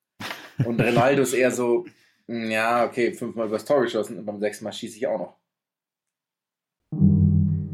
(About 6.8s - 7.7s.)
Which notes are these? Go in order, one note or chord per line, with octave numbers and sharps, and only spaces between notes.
F#2 D3 D#3 G3